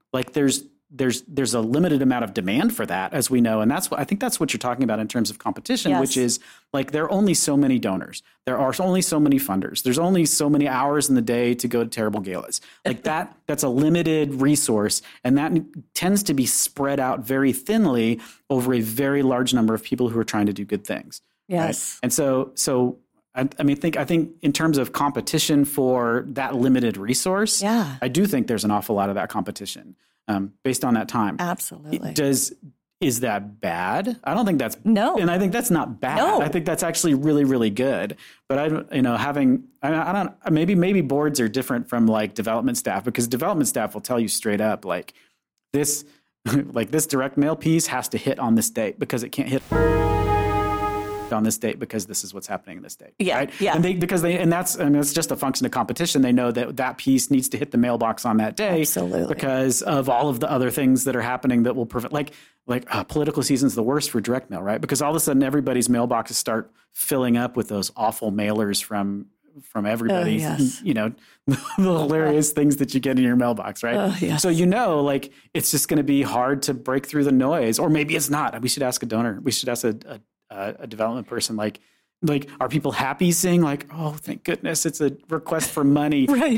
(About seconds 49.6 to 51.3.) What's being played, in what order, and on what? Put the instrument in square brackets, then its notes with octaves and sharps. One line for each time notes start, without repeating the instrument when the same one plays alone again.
[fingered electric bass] A1 [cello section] G2 D#4 [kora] E4 A#4 [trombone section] G#4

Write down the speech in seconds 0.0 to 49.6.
Like there's there's there's a limited amount of demand for that as we know and that's what I think that's what you're talking about in terms of competition yes. which is like there are only so many donors there are only so many funders there's only so many hours in the day to go to terrible galas like that that's a limited resource and that tends to be spread out very thinly over a very large number of people who are trying to do good things yes right? and so so I, I mean, think I think in terms of competition for that limited resource, yeah. I do think there's an awful lot of that competition um, based on that time. Absolutely. Does is that bad? I don't think that's no, and I think that's not bad. No. I think that's actually really really good. But I, you know, having I, I don't maybe maybe boards are different from like development staff because development staff will tell you straight up like this like this direct mail piece has to hit on this date because it can't hit